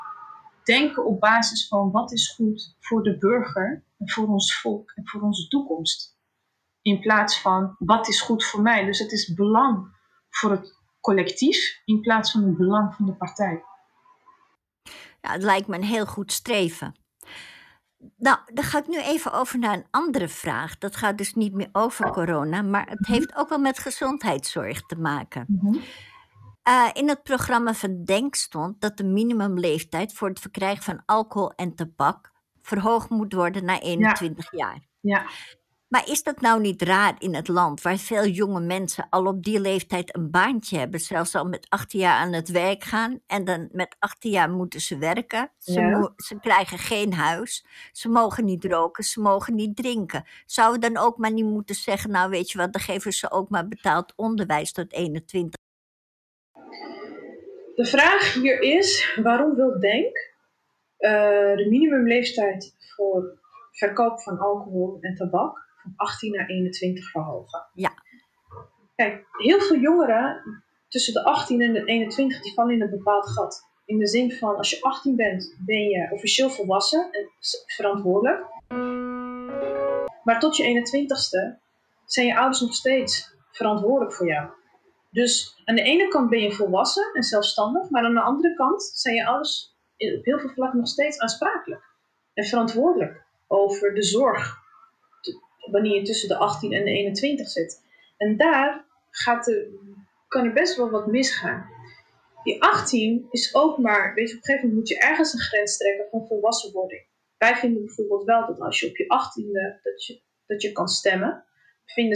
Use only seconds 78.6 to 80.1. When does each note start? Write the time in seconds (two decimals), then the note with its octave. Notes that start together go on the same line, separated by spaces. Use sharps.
78.71 B3
79.49 C#4
79.62 G#4
79.75 C#5
79.88 B4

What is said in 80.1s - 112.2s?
Maar tot je 21ste zijn je ouders nog steeds verantwoordelijk voor jou. Dus aan de ene kant ben je volwassen en zelfstandig, maar aan de andere kant zijn je ouders op heel veel vlakken nog steeds aansprakelijk en verantwoordelijk over de zorg wanneer je tussen de 18 en de 21 zit. En daar gaat kan er best wel wat misgaan. Die 18 is ook maar, weet je, op een gegeven moment moet je ergens een grens trekken van volwassenwording. Wij vinden bijvoorbeeld wel dat als je op je 18e dat je, dat je kan stemmen. We vinden